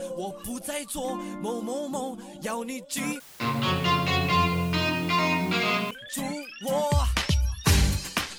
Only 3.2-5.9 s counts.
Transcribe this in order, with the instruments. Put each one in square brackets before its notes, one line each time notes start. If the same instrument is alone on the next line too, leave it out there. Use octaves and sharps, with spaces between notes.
[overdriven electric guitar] A#2 [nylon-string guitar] C#3
[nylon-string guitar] F2 [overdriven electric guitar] F#3
[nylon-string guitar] C#3 [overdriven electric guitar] F4
[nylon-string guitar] F2 [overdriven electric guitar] F#4
[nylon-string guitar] F2 [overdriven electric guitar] F4
[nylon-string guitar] C3
[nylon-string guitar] F3 [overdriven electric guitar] D#4
[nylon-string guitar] F2
[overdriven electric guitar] F4
[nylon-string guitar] C4 [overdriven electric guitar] D#4
[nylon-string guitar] F#3
[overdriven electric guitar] A#3
[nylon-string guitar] C3 [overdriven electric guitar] G#3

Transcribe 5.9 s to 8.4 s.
住我。